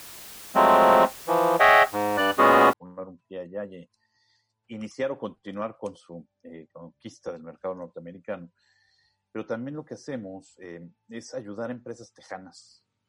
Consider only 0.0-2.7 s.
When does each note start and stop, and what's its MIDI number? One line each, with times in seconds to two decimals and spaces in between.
0.55 1.04 53
0.55 1.04 54
0.55 1.04 56
0.55 1.04 57
0.55 1.04 60
1.28 1.56 52
1.28 1.56 53
1.60 1.83 68
1.60 1.83 73
1.60 1.83 75
1.60 1.83 76
1.60 1.83 78
1.60 1.83 79
1.93 2.17 44
2.17 2.31 43
2.17 2.31 74
2.17 2.31 90
2.38 2.69 46
2.38 2.69 56
2.38 2.69 59
2.38 2.69 61
2.38 2.69 66
2.38 2.69 68